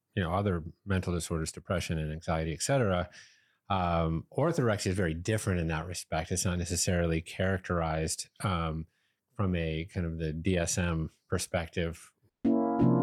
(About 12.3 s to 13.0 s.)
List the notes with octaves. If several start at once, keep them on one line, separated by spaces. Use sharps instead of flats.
A#3 C#4 E4
C3 F3 A#3 D4 F4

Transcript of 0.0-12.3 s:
you know other mental disorders, depression and anxiety, etc. Um, orthorexia is very different in that respect. It's not necessarily characterized um, from a kind of the DSM perspective